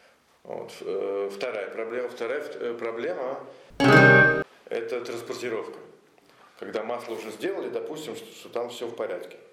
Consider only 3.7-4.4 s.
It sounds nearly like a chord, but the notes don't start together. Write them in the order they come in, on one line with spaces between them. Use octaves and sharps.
C#4 C3 G#3 D#3 G3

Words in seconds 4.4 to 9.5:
это транспортировка. Когда масло уже сделали, допустим, что, что там все в порядке.